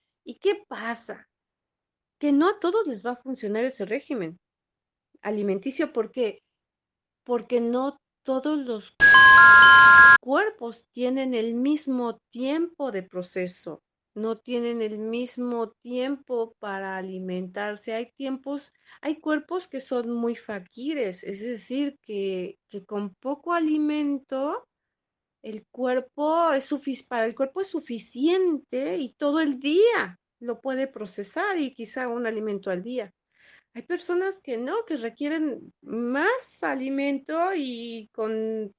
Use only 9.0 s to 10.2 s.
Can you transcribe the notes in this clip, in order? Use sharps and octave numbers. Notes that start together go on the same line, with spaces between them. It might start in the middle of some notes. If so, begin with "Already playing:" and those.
Already playing: G#6
C6
F6
C6
F6
G#6